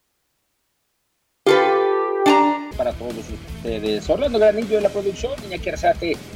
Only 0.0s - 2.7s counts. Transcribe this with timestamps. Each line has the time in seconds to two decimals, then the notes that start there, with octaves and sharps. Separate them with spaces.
1.46 F4 G4 A4 B4
2.26 D4 G#5 A#5